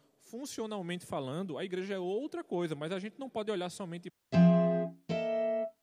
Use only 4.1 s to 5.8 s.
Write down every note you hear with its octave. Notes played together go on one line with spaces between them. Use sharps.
F3 C4 G#4 E5
A#3 A4 D#5 E5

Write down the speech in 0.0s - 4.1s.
funcionalmente falando, a igreja é outra coisa, mas a gente não pode olhar somente